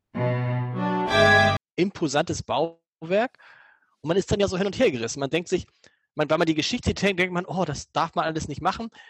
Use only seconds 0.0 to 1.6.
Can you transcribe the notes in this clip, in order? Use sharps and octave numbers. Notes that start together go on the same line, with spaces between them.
B2
F#3 D4
G1 G#3 E5 G5 D6 G#6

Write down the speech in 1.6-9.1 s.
imposantes Bauwerk. Und man ist dann ja so hin und her gerissen. Man denkt sich, man, weil man die Geschichte denkt, denkt man, oh, das darf man alles nicht machen.